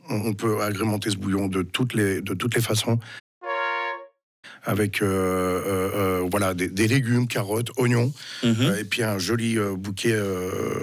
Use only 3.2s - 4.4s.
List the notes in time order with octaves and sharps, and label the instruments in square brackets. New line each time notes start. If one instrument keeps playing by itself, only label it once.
[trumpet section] F4 A#4 C#5